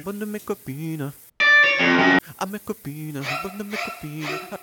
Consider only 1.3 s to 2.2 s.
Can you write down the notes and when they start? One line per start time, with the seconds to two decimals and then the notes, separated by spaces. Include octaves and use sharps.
1.41 D5
1.64 C#5
1.79 F2
1.99 F#2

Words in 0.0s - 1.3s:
Bonne de mes copines,